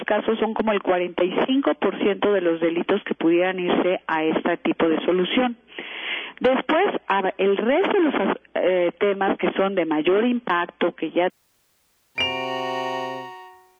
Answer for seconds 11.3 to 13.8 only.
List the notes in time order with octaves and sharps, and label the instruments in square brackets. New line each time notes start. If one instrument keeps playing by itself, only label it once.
[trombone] C3 [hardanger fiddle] F#4 A#5 [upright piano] D7 F7